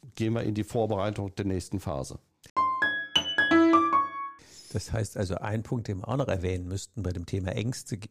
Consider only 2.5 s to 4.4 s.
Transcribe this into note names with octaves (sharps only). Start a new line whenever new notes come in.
C6
G#6
F#7
G#6
E4
D6
C#6